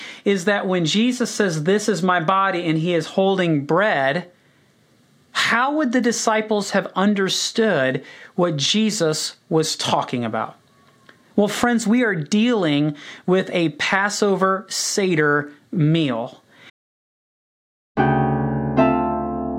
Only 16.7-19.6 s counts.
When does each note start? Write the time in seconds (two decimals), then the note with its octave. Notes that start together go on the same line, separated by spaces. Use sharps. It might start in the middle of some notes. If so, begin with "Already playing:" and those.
17.97 D2 C#3 F#4 G5
18.77 C4 F4 A4 E5 F5 A5